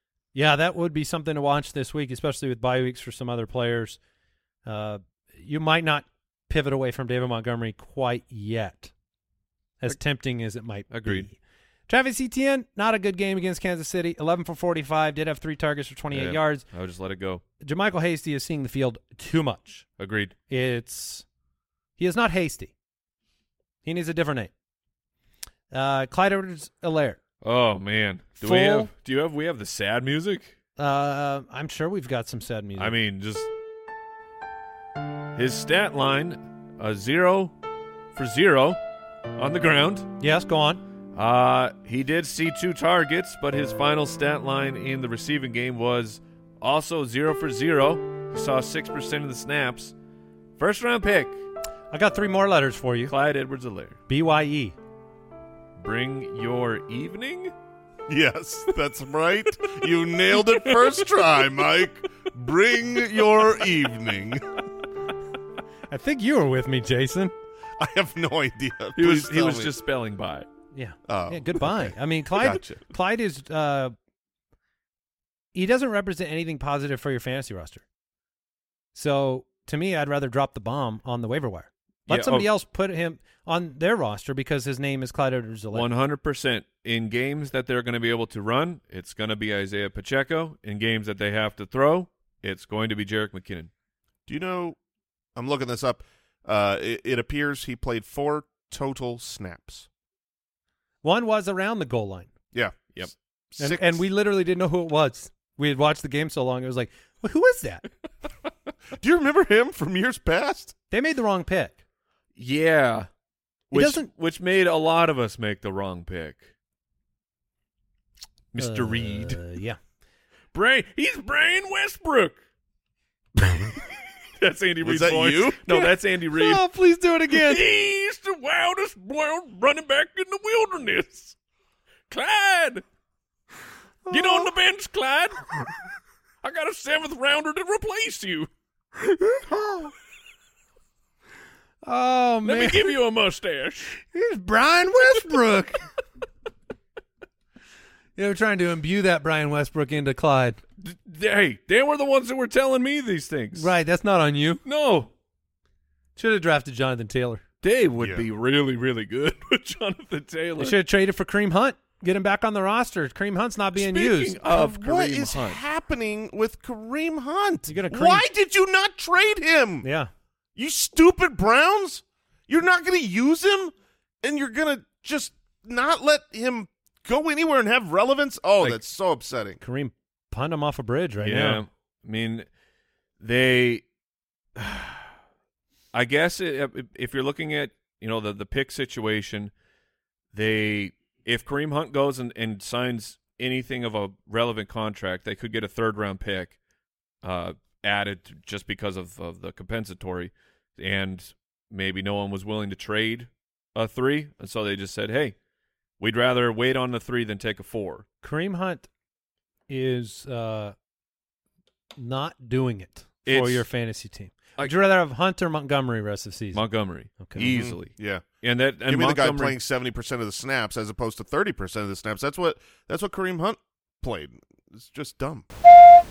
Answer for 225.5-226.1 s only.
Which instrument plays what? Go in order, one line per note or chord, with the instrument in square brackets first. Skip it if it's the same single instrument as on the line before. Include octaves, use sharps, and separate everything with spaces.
[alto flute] F5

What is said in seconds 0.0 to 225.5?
Yeah, that would be something to watch this week, especially with bye weeks for some other players. Uh, you might not pivot away from David Montgomery quite yet, as tempting as it might Agreed. be. Travis Etienne, not a good game against Kansas City. 11 for 45, did have three targets for 28 Yeah. yards. I would just let it go. JaMycal Hasty is seeing the field too much. Agreed. It's he is not hasty. He needs a different name. Uh, Clyde edwards alaire Oh man, do Full- we have? Do you have? We have the sad music. Uh, I'm sure we've got some sad music. I mean, just his stat line: a zero for zero, on the ground. Yes, go on. Uh, he did see two targets, but his final stat line in the receiving game was also zero for zero. He saw 6% of the snaps. First round pick, I got three more letters for you. Clyde Edwards-Helaire. B Y E. Bring your evening? Yes, that's right. you nailed it first try, Mike. Bring your evening. I think you were with me, Jason. I have no idea. He was he was me. just spelling by. Yeah. Oh. yeah. Goodbye. I mean, Clyde. Gotcha. Clyde is. Uh, he doesn't represent anything positive for your fantasy roster. So to me, I'd rather drop the bomb on the waiver wire. Let Yeah, somebody oh. else put him on their roster because his name is Clyde edwards One hundred percent in games that they're going to be able to run. It's going to be Isaiah Pacheco. In games that they have to throw, it's going to be Jerick McKinnon. Do you know? I'm looking this up. Uh, it, it appears he played four total snaps. One was around the goal line, Yeah. Yep. and, and we literally didn't know who it was. We had watched the game so long, it was like, well, who is that? Do you remember him from years past? they made the wrong pick. Yeah, which doesn't- which made a lot of us make the wrong pick. Mister Uh, Reid, Yeah. Brain, he's Brian Westbrook. that's Andy Reid's that voice. you? No, that's Andy Reid. Oh, please do it again. He's the wildest wild running back in the wilderness. Clyde. Get on the oh. bench, Clyde. I got a seventh rounder to replace you. Oh Let me give you a mustache. here's Brian Westbrook. you know, trying to imbue that Brian Westbrook into Clyde. D- hey, they were the ones that were telling me these things. Right, that's not on you. No, Should have drafted Jonathan Taylor. they would Yeah. be really, really good with Jonathan Taylor. They should have traded for Kareem Hunt. Get him back on the roster. Kareem Hunt's not being Speaking used. of what Kareem is Hunt. happening with Kareem Hunt? You're gonna Kareem- Why did you not trade him? Yeah. You stupid Browns! You're not going to use him, and you're going to just not let him go anywhere and have relevance. Oh, Like- that's so upsetting. Kareem punt him off a bridge right yeah. now. I mean, they. I guess it, if you're looking at you know the the pick situation, they if Kareem Hunt goes and, and signs anything of a relevant contract, they could get a third round pick uh, added just because of, of the compensatory, and maybe no one was willing to trade a three, and so they just said, "Hey, we'd rather wait on the three than take a four. Kareem Hunt is uh, not doing it for It's- your fantasy team. I- Would you rather have Hunt or Montgomery rest of season? Montgomery, Okay. easily, Yeah. and that and Give me the guy Montgomery- playing 70% of the snaps as opposed to 30% of the snaps. That's what that's what Kareem Hunt played. It's just dumb.